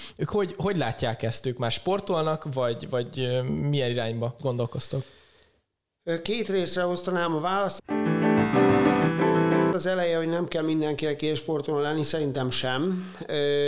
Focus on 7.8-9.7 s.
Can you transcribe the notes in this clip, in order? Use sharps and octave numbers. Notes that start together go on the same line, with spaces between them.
A3 D4 G4
E3
A3 D4 G4
C2
C3 G3 B3 D4
C2
C3 G3 B3 D4
E3
G3 C4 E4 A4
E3
G3 C4 E4 A4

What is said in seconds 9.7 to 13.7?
Az eleje, hogy nem kell mindenkinek élsportoló lenni, szerintem sem.